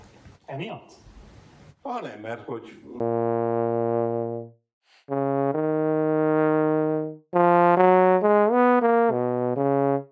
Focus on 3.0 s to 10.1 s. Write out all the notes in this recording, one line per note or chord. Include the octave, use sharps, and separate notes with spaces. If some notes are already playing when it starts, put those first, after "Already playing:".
Already playing: A#2
C#3
D#3
F3
F#3
G#3
B3
A#3
B2
C#3